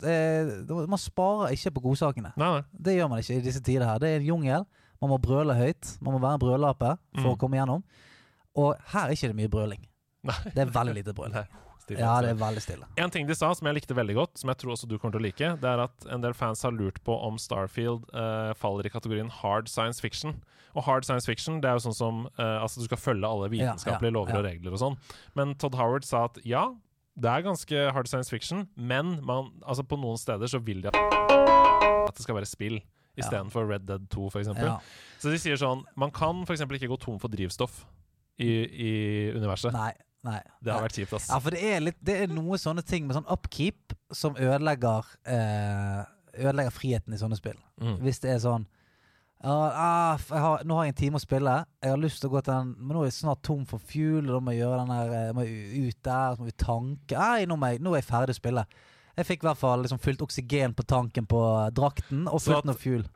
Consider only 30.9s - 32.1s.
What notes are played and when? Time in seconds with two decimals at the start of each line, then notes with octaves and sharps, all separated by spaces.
30.94 G#3
31.11 G#3
31.29 C#4
31.47 E4
31.64 G#3
31.81 G#3